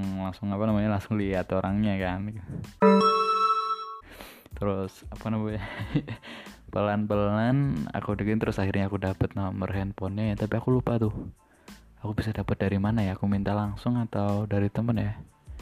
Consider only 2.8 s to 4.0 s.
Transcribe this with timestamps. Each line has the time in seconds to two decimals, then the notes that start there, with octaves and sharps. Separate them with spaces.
2.82 G3 G4 A4 E6
3.01 C#6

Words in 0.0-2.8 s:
langsung apa namanya langsung lihat orangnya kan.